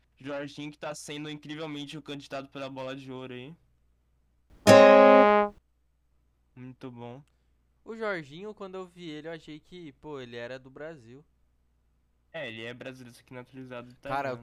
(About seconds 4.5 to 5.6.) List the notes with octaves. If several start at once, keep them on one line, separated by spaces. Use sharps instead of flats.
G#3 C4 C#5 D#5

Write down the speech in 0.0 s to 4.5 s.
Jorginho que tá sendo incrivelmente o candidato pela bola de ouro aí.